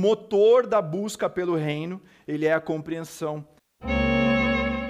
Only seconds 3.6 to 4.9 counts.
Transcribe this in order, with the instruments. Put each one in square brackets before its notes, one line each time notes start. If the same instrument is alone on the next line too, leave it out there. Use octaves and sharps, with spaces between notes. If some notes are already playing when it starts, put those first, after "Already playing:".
[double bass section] C#2 A#3 [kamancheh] C4 C#5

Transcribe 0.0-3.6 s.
motor da busca pelo reino, ele é a compreensão